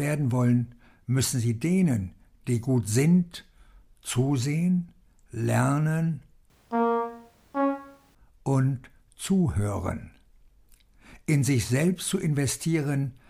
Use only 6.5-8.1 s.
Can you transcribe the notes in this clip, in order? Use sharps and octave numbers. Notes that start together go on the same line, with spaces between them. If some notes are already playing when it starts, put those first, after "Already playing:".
A#3
C#4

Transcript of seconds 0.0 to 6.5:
werden wollen, müssen Sie denen, die gut sind, zusehen, lernen